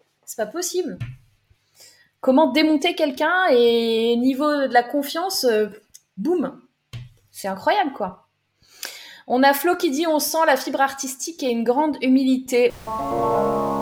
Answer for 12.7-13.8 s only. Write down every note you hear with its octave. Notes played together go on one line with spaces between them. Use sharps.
A3
C#3
A#2
A3
G#3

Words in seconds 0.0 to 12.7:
c'est pas possible. Comment démonter quelqu'un et niveau de la confiance, euh, boum, c'est incroyable, quoi. On a Flo qui dit on sent la fibre artistique et une grande humilité.